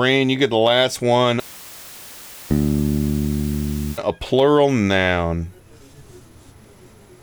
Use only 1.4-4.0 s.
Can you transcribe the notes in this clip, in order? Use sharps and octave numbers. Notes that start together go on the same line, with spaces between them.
D2